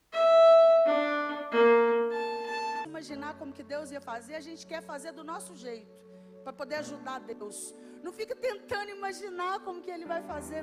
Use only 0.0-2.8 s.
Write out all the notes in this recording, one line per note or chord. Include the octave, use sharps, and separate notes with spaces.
E5
D4
A#3
A5
A5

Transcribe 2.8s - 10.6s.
imaginar como que Deus ia fazer, a gente quer fazer do nosso jeito, para poder ajudar Deus. Não fica tentando imaginar como que ele vai fazer,